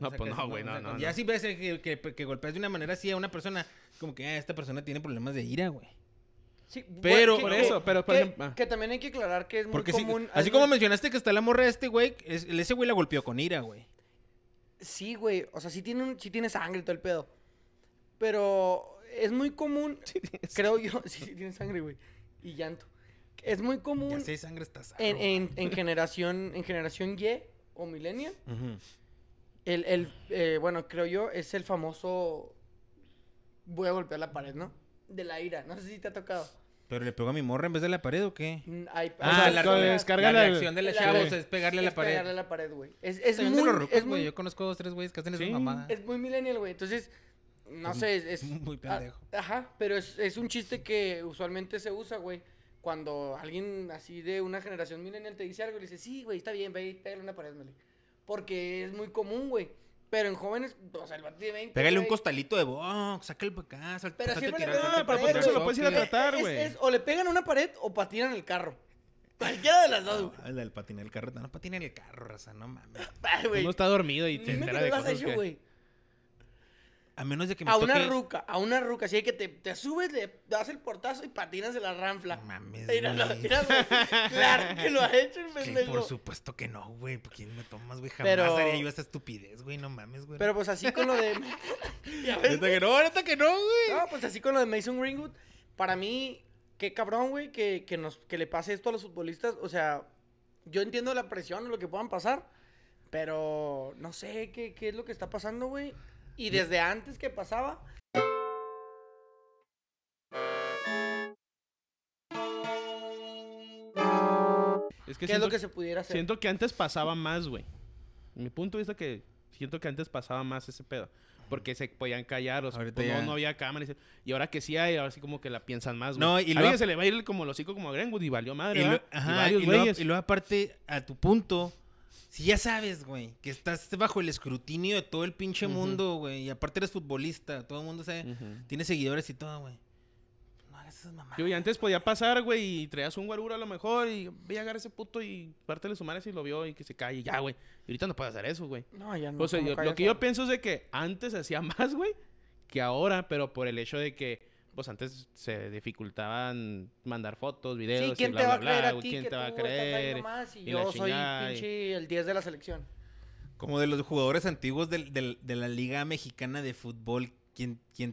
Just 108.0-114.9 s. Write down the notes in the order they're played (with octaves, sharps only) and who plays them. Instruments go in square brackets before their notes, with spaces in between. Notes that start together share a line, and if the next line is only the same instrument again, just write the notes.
[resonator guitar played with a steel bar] A4 C5 F#5
[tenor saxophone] C3 [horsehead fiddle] A#4 D5 [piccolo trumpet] C#5
[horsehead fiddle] A3 G#4 [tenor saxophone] E4 [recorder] A6
[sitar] A3 E4
A3
[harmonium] F#3 G3 G4 [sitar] D#4 G#4 D5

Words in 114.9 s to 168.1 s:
Es ¿qué que es lo siento- que se pudiera hacer? Siento que antes pasaba más, güey. Mi punto de vista que siento que antes pasaba más ese pedo. Porque se podían callar, o sea, pues, no, había cámaras. Y ahora que sí hay, ahora sí como que la piensan más, güey. No, y luego- se le va a ir como el hocico como a Greenwood y valió madre, Y, lo- ¿verdad? ajá, y varios y luego, güeyes. y luego aparte, a tu punto, si ya sabes, güey, que estás bajo el escrutinio de todo el pinche mundo, güey, y aparte eres futbolista, todo el mundo sabe, Ujú. tiene seguidores y todo, güey. Hagas esas mamadas. Yo, y antes podía pasar, güey, y traías un guarura a lo mejor y ve a agarrar ese puto y pártele su madre si lo vio y que se calle, ya, güey. Y ahorita no puedes hacer eso, güey. No, ya no. o sea, ¿cómo yo- lo que yo pienso es de que antes se hacía más, güey, que ahora, pero por el hecho de que, pues antes se dificultaban mandar fotos, videos, Sí, ¿quién y bla, te va a bla, creer bla, a ti ¿quién que te va a creer? y, Y yo soy chingada, y- pinche el 10 de la selección? Como de los jugadores antiguos del- del- de la Liga Mexicana de Fútbol, ¿quién, quién